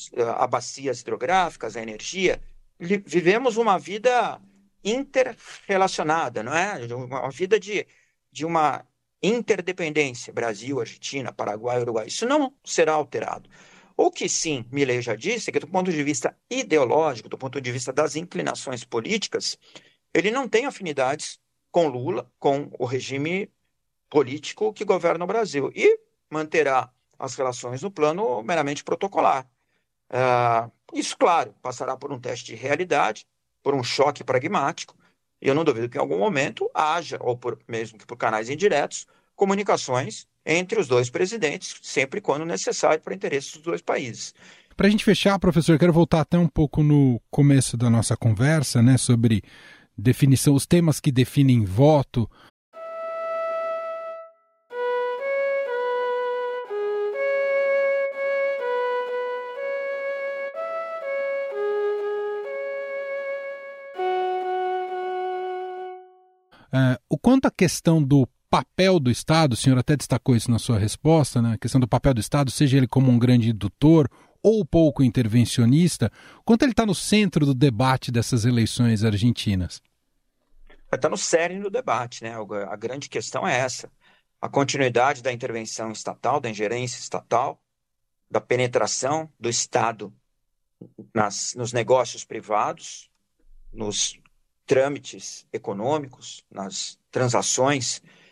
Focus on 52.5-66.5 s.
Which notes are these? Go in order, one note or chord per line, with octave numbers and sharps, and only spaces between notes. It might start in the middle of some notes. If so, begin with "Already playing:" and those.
E5
B4
C#5
B4
G#4
C#5
C#5
B4
B4
C#5
E5
C#5
G#4
G#4
C#5
F#4
F#4
F#4